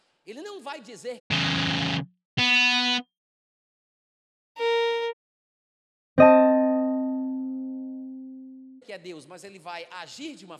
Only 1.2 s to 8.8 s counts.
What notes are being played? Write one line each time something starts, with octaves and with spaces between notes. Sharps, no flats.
C#3 E3
B3
A#4
C4 D#5 A5